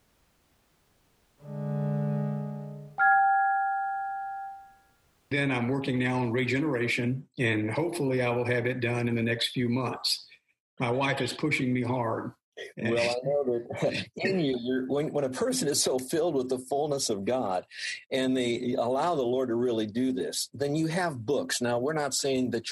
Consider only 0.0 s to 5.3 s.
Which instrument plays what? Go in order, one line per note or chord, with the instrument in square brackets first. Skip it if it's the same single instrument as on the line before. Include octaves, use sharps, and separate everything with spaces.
[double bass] D3 G#3
[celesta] G5 F6 G#6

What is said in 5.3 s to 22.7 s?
then I'm working now on regeneration, and hopefully I will have it done in the next few months. My wife is pushing me hard well, I know that in you, when, when a person is so filled with the fullness of God and they allow the Lord to really do this, then you have books. Now, we're not saying that